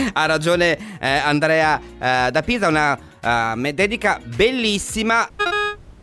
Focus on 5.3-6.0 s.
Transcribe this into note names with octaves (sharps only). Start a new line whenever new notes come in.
G#4
F4
G#4